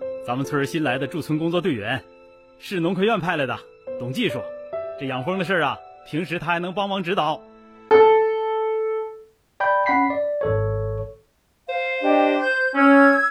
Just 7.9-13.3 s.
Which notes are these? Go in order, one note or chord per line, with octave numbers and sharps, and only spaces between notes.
A4
D5 G5 B5 G6
C#4 F#5 B5 B6 C7
D5
G#1 A4 C#5
C5 F5
D4 G4 D#5
G6
C#4 E6 G#6